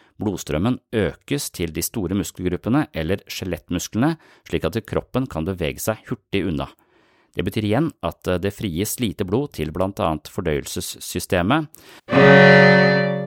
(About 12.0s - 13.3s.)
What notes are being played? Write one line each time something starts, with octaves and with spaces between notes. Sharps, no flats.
C#3 F#3 D5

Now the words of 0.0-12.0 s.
blodstrømmen økes til de store muskelgruppene eller skjelettmusklene slik at kroppen kan bevege seg hurtig unna. Det betyr igjen at det frigis lite blod til blant annet fordøyelsessystemet,